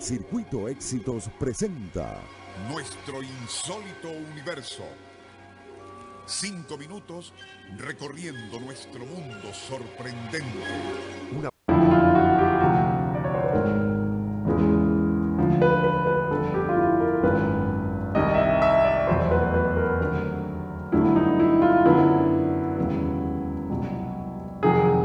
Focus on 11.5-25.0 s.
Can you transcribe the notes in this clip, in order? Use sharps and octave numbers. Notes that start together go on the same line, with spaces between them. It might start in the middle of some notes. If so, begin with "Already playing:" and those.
F#1 F2 D3 F3 E4
F4
F#4
G4
D2 C3 F3 F#4
D5
C#5
C5
B4
G#1 G#2 D#3 G#3 A#4
E2 C#3 E3 G#3
D2 D3 F3
B4
B4
B4
G1 F2 D3 G3 A4
G4
F4
E4
A#4
G#1 F#2 D#3 F#3 B3 B4
C2 C3 D#3 D#5
E5
D#5
E5
D5
F1 E2 B2 F#3 C5
B4
B4
A#4
D#2 D3 F#3 A3 C4
G1 G2 D3 F#3 A3 E4
D#4
E4
F4
F#2 D3 F#3 B3 E4
E1 D#2 C#3 F#3 B3
C2 B2 F#3
F2 C3 D#3 F#3 G#4